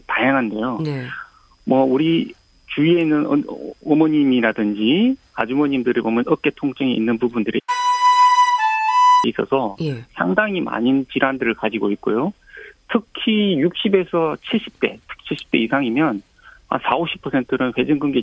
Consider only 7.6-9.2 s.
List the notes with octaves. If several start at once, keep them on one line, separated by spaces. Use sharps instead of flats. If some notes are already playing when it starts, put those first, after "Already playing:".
B5
A5
B5